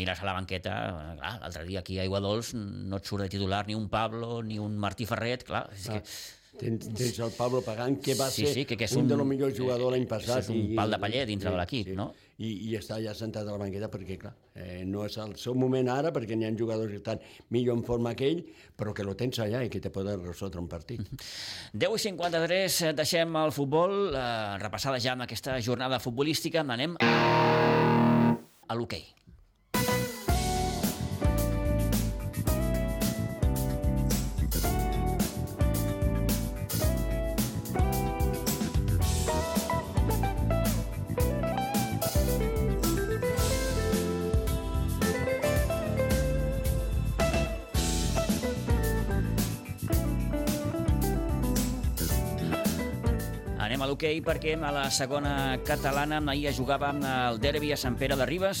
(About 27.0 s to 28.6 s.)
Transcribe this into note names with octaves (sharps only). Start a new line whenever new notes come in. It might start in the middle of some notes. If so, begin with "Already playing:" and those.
D#2 A#2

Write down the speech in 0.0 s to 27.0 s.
mires a la banqueta, clar, l'altre dia aquí a Aiguadols no et surt de titular ni un Pablo ni un Martí Ferret, clar, és que Tens, tens el Pablo Pagán, que va Sí, ser sí, que- que és un, un- dels millors jugadors l'any eh, passat. és un pal de paller dintre de l'equip, no? I, I està ja sentat a la banqueta perquè, clar, eh, no és el seu moment ara, perquè n'hi ha jugadors que estan millor en forma que ell, però que lo tens allà i que te poden resoldre un partit. 10 i 53, eh, deixem el futbol, eh, repassada ja amb aquesta jornada futbolística, anem